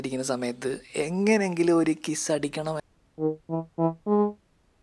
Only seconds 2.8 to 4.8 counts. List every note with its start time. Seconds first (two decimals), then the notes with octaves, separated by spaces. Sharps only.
3.19 D#3
3.49 E3
3.78 E3
4.07 G#3